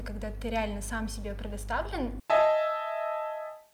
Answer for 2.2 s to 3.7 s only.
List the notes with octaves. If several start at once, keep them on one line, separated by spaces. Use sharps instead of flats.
D#5 E5 G#5 A5